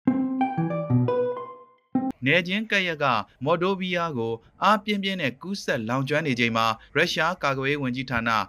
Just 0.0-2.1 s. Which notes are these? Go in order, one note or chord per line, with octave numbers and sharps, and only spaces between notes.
C4
G5
E3
D5
B2
B4
C6
C4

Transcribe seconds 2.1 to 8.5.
နေချင်းကက်ရက်ကမော်ဒိုဗီးယားကိုအားပြင်းပြင်းနဲ့ကူးဆက်လောင်ကျွမ်းနေချိန်မှာရုရှားကာကွယ်ရေးဝန်ကြီးဌာန